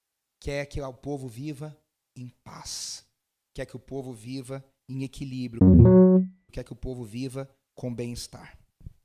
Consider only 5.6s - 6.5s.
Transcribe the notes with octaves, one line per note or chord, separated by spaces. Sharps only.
F#2
F#3
E2
A#2
F#3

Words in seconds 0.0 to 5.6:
Quer que o povo viva em paz. Quer que o povo viva em equilíbrio.